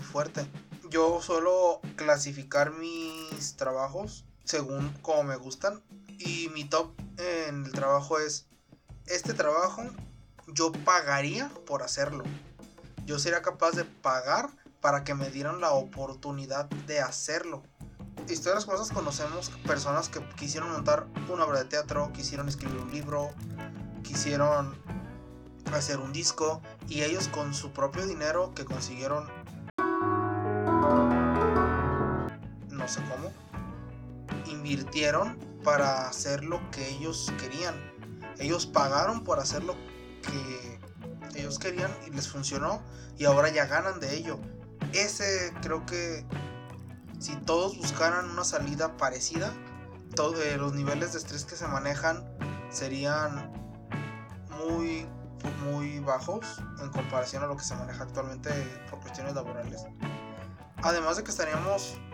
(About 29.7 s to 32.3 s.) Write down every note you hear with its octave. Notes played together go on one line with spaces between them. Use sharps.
E4 F#4
G#2
G#2
G#3
E2 E4
D4
B2 B3
C#4
E2 B3
E2 G#4
A4
E1 F#4
C#3
E1